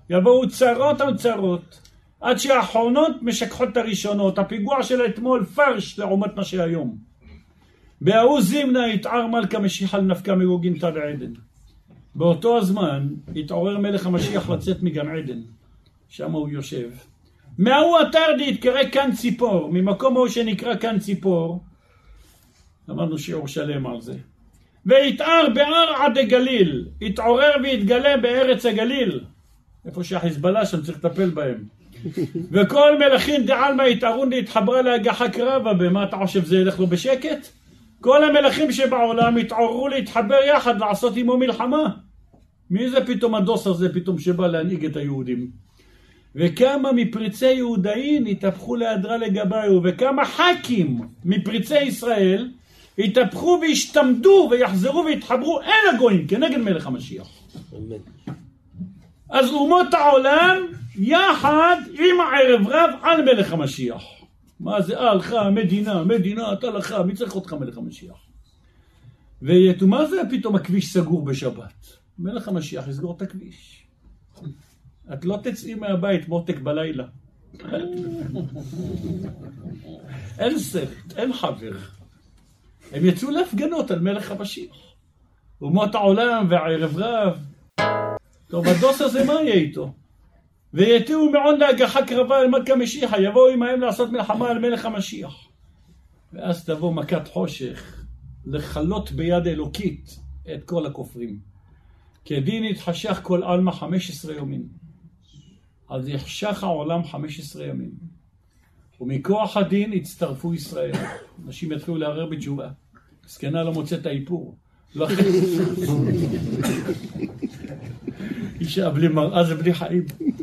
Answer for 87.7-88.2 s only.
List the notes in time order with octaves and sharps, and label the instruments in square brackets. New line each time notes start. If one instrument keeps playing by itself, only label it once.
[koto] A2 G#3 B3 E4 G#4